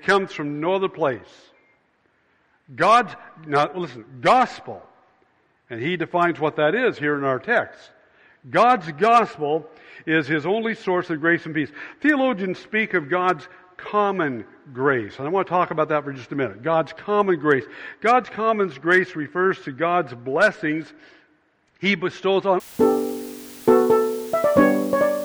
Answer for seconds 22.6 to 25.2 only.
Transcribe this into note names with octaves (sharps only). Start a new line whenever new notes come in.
B3 D4 G4 A4
B3 F#4 A4
A4
E5
D5
G3 B3 D4 G4 C#5
C#5
D5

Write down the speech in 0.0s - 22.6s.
comes from no other place. God's, now listen, gospel, and he defines what that is here in our text. God's gospel is his only source of grace and peace. Theologians speak of God's common grace. And I want to talk about that for just a minute. God's common grace. God's common grace refers to God's blessings he bestows on